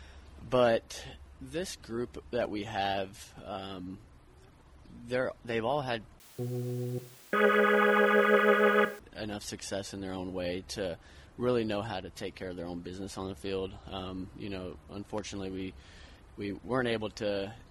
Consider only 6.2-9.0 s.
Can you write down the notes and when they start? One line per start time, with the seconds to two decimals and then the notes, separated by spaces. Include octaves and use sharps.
6.38 B2
7.33 G#3 G#4 B4 C#5